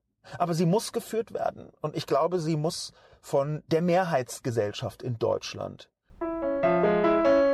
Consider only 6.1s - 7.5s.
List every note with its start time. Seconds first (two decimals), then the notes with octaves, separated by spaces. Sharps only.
6.21 E4
6.42 C#4
6.63 F3 E5
6.83 G#3
7.04 E4
7.25 C#4